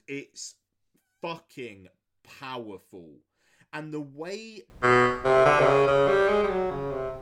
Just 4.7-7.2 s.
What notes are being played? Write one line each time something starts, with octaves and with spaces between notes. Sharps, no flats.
B2
C3
D3
C3
C#3
C#3
G3
G#3
G3
F#3
C#3
C3